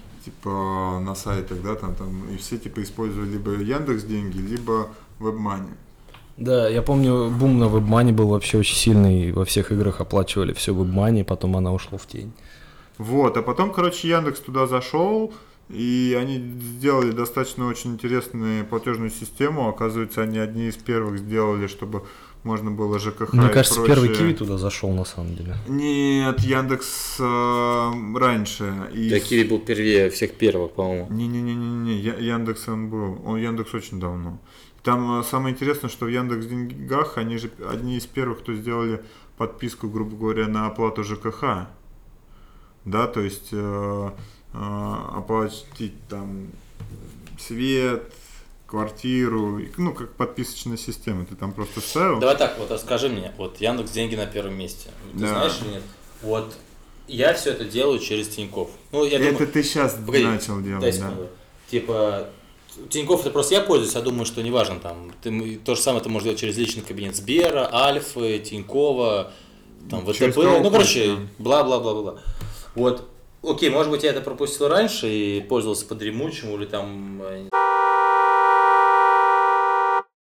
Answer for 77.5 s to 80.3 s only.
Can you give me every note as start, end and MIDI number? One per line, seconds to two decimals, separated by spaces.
77.53 79.99 67
77.53 79.99 70
77.53 79.99 71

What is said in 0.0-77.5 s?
типа на сайтах, да, там, там, и все типа использовали либо Яндекс деньги, либо WebMoney. Да, я помню, бум на WebMoney был вообще очень сильный, во всех играх оплачивали все WebMoney, потом она ушла в тень. Вот, а потом, короче, Яндекс туда зашел, и они сделали достаточно очень интересную платежную систему. Оказывается, они одни из первых сделали, чтобы можно было ЖКХ Мне и кажется, прочее. первый Киви туда зашел на самом деле. Нет, Яндекс э, раньше. И Да, Киви был первее всех первых, по-моему. Не-не-не-не, Я- Яндекс он был. Он Яндекс очень давно. Там э, самое интересное, что в Яндекс Деньгах они же одни из первых, кто сделали подписку, грубо говоря, на оплату ЖКХ. Да, то есть э, оплатить там свет, квартиру, ну, как подписочная система. Ты там просто ставил. Давай так, вот расскажи мне, вот Яндекс деньги на первом месте. Ты Да. знаешь или нет? Вот я все это делаю через Тиньков. Ну, я Это думаю, ты сейчас Погоди, начал делать, да. Типа, Тиньков это просто я пользуюсь, я думаю, что неважно там. Ты, то же самое ты можешь делать через личный кабинет Сбера, Альфы, Тинькова, там, ВТБ, ну, короче, бла-бла-бла-бла. Вот, окей, может быть, я это пропустил раньше и пользовался по дремучему, или там, я не